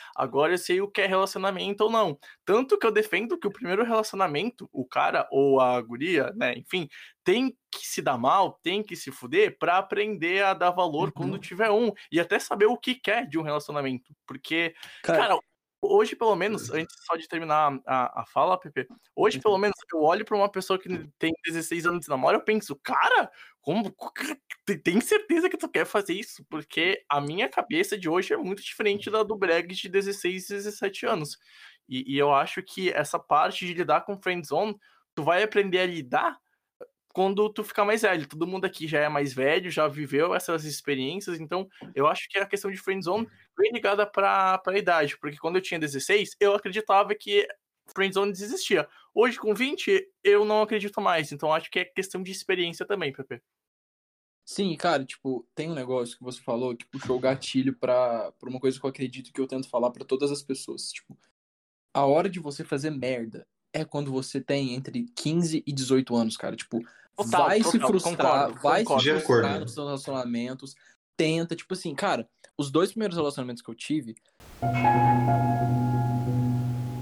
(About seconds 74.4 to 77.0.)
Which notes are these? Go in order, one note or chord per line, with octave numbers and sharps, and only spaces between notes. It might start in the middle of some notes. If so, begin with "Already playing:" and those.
B2 F5
G#5
B2
G#5
B2 F5
B2
B2
B2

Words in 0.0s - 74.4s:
agora eu sei o que é relacionamento ou não. Tanto que eu defendo que o primeiro relacionamento, o cara ou a guria, né, enfim, tem que se dar mal, tem que se fuder para aprender a dar valor uhum. quando tiver um e até saber o que quer de um relacionamento. Porque, cara, cara hoje, pelo menos, antes só de terminar a, a fala, Pepe, hoje, pelo menos, eu olho para uma pessoa que tem 16 anos de namoro, eu penso, cara, como tem certeza que tu quer fazer isso? Porque a minha cabeça de hoje é muito diferente da do Breg de 16 e 17 anos. E, e eu acho que essa parte de lidar com friendzone, tu vai aprender a lidar quando tu ficar mais velho. Todo mundo aqui já é mais velho, já viveu essas experiências, então eu acho que a questão de friendzone bem ligada para a idade, porque quando eu tinha 16, eu acreditava que friendzone desistia. Hoje, com 20, eu não acredito mais, então acho que é questão de experiência também, Pepe. Sim, cara, tipo, tem um negócio que você falou que puxou o gatilho pra, pra uma coisa que eu acredito que eu tento falar para todas as pessoas. Tipo, a hora de você fazer merda é quando você tem entre 15 e 18 anos, cara. Tipo, total, vai total, se frustrar, concordo, vai concordo. se frustrar nos seus relacionamentos. Tenta, tipo assim, cara, os dois primeiros relacionamentos que eu tive,